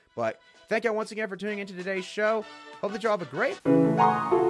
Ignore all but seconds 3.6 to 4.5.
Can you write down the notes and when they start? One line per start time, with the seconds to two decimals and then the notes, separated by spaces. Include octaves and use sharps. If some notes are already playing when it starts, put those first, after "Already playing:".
3.65 C#3 E3 B4
3.84 A3
3.97 F#5 G#5 A#5 C6 C#6 D#6
4.31 F4 F#4 A4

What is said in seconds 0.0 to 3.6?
But thank y'all once again for tuning into today's show. Hope that y'all have a great